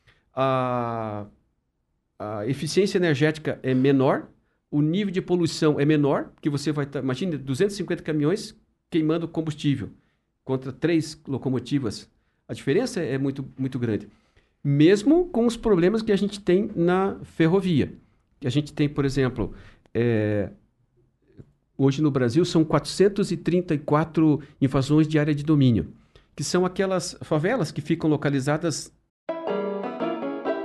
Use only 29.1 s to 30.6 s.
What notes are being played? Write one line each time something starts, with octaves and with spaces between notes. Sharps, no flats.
E4 E5
G3 A#3 G#4 A#5
B3 E4
A#3 E4 F4
C#4 G#4
E4 G4 B4 E5